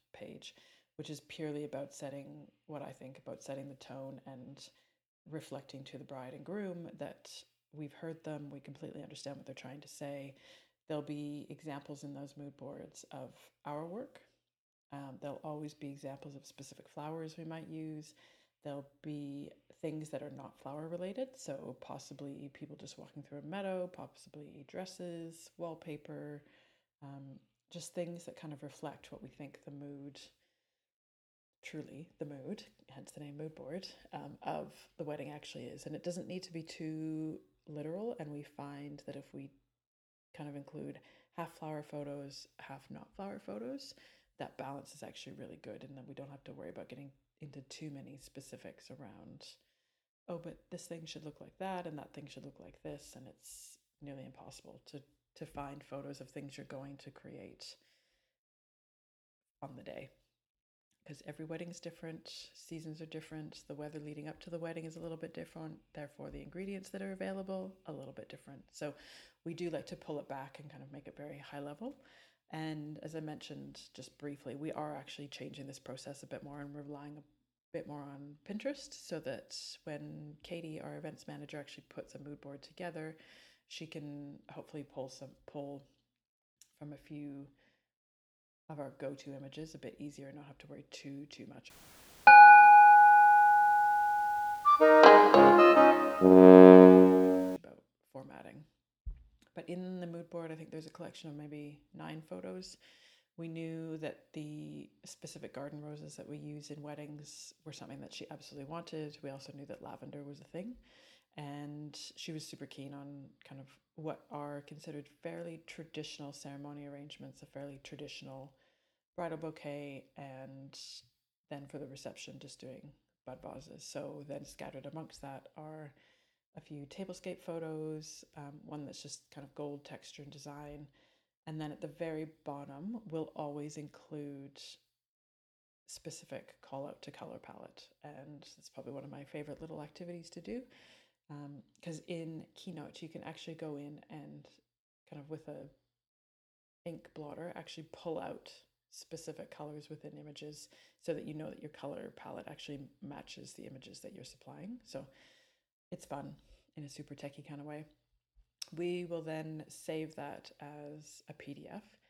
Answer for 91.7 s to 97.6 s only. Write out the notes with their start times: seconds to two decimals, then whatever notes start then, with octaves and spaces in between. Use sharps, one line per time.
92.27 G#5 F#6
94.65 D6
94.80 D#4 A#4
95.03 G3 G#3
95.34 G#2 C#3 G#3 F4 C#5
95.58 D#5 E6
95.76 C#4 D#4 D#5
96.22 F#2